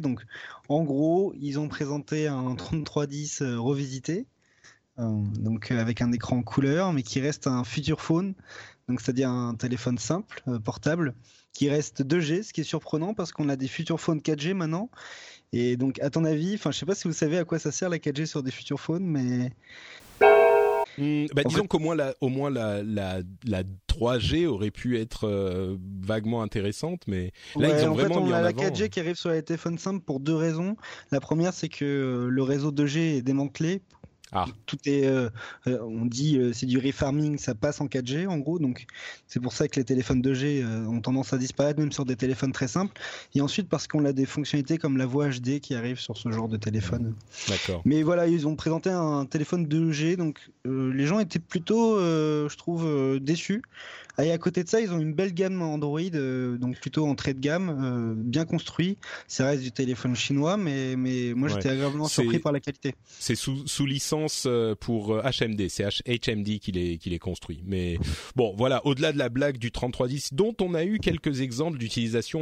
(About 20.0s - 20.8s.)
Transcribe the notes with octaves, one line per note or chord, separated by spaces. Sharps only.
G#4 A#4 E5 F#5 G5 A#5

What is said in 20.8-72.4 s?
bah, disons qu'au moins la, au moins la, la, la 3G aurait pu être euh, vaguement intéressante, mais là ils ont en vraiment fait, on mis a en la avant. 4G qui arrive sur les téléphones simples pour deux raisons. La première, c'est que euh, le réseau 2G est démantelé. Ah. Tout est, euh, euh, on dit, euh, c'est du refarming, ça passe en 4G en gros, donc c'est pour ça que les téléphones 2G euh, ont tendance à disparaître, même sur des téléphones très simples. Et ensuite parce qu'on a des fonctionnalités comme la voix HD qui arrive sur ce genre de téléphone. D'accord. Mais voilà, ils ont présenté un téléphone 2G, donc les gens étaient plutôt, je trouve, déçus. Et à côté de ça, ils ont une belle gamme Android, donc plutôt entrée de gamme, bien construit. Ça reste du téléphone chinois, mais mais moi Ouais. j'étais agréablement surpris par la qualité. C'est sous, sous licence euh, pour euh, HMD, c'est H- HMD qui les qui les construit. Mais bon, voilà, au-delà de la blague du 3310 dont on a eu quelques exemples d'utilisation,